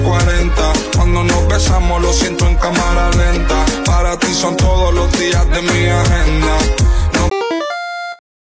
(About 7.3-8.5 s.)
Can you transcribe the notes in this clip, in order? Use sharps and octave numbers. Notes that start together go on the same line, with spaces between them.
G4
A#4
E4
D5
F5